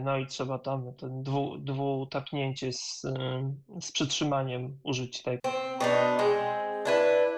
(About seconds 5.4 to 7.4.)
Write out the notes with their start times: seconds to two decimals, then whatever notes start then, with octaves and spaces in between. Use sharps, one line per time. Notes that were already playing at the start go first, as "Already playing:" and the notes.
5.44 C4
5.80 B2 D4 D#4
6.19 G#3 C4
6.85 D4 E4 B4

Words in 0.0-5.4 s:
no i trzeba tam ten dwu, dwutapnięcie z, z przytrzymaniem użyć tej